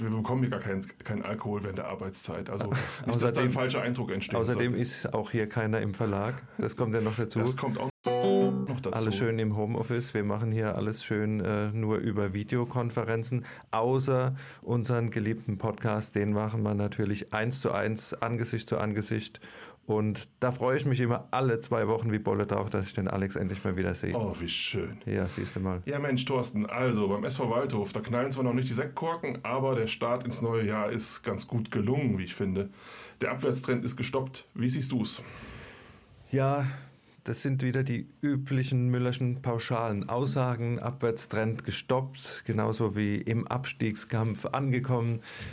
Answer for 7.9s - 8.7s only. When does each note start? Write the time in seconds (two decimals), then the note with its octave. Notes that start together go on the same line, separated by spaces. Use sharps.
8.06 B2 B3
8.23 G3
8.41 C2